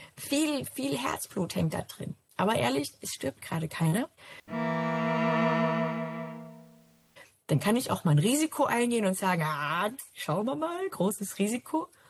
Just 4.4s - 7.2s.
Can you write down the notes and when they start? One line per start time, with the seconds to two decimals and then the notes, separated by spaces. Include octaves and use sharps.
4.51 E3 A#3